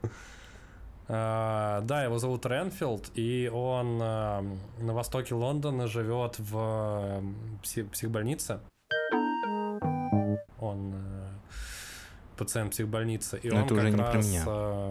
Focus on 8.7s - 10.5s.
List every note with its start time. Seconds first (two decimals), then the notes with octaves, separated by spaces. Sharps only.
8.91 A#4 D#5 G6
9.11 B3 D4 E4 A4 A#5
9.43 G#3 A#4
9.82 G2 D#3 B3 G5
10.12 G#2 D5